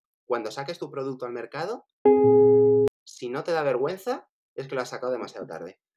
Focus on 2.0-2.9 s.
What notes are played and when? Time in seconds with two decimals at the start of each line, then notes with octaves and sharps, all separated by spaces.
2.05 C4 G#4
2.24 A#2